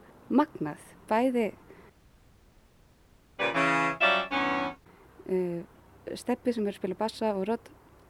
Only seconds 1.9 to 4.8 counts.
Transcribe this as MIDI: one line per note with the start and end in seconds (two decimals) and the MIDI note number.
3.40 3.49 46
3.40 3.49 49
3.40 3.49 53
3.40 3.49 55
3.40 3.49 71
3.54 3.88 49
3.54 3.88 52
4.01 4.20 54
4.01 4.20 55
4.01 4.20 61
4.01 4.20 65
4.01 4.20 74
4.01 4.20 76
4.31 4.66 40
4.31 4.66 43
4.31 4.66 59
4.31 4.66 61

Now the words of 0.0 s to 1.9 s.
magnað. Bæði